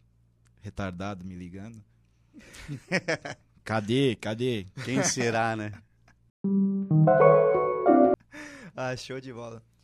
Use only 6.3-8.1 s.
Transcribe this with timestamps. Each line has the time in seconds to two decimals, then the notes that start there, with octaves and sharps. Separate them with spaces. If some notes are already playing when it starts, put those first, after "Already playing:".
6.44 G3
6.91 D#3
7.07 C5 E5 F#5
7.20 A4 B4 C#5 C#6
7.55 F#4
7.86 C4 D4 E4 F#4 D5 F5